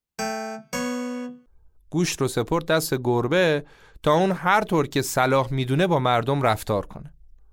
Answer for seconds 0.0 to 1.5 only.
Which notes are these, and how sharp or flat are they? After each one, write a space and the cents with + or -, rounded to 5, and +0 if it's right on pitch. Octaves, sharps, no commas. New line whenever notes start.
A3 +0 G5 +0
B3 +0 C#5 +0 C#6 -25